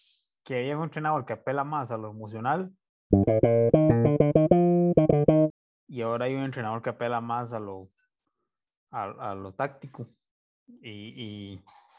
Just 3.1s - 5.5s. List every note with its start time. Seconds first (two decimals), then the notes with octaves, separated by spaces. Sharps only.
3.13 G2
3.27 A2
3.43 A#2
3.73 D#3
3.89 A#2
4.05 D3
4.20 D3
4.35 D#3
4.51 F3
4.97 D#3
5.09 D#3
5.12 D3
5.28 D#3